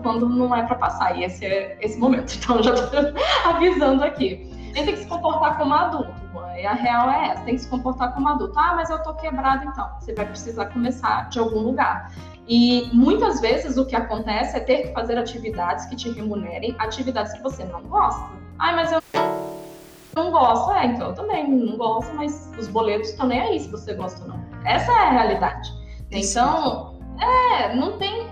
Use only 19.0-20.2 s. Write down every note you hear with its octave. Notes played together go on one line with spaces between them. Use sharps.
D3 F#3 D4 E4 A#4